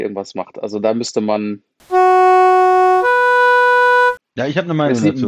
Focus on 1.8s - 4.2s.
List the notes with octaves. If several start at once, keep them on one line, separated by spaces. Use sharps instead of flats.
F#4
B4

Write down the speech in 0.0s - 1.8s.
irgendwas macht. Also da müsste man